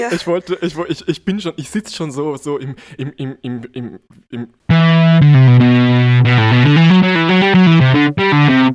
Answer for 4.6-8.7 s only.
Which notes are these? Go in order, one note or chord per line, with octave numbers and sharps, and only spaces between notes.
E3
D3
C3
B2
B2
B2
A2
B2
D3
E3
F#3
F#3
E3
F#3
G3
F#3
E3
C3
D3
G3
D3
C3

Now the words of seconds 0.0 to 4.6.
ja. ich wollte, ich, ich, ich bin schon, ich sitze schon so, so im, im, im, im, im, im,